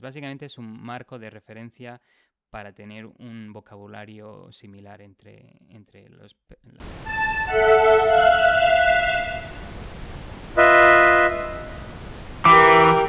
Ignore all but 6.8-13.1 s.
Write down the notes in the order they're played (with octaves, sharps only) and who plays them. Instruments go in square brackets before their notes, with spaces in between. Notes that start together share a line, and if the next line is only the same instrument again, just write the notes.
[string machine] A5
A4 E5 F#5
E5 F5 F#6
[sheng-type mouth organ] F4 B4 D#5 E5
[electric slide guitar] E3 [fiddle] G4 A#4 [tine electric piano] D6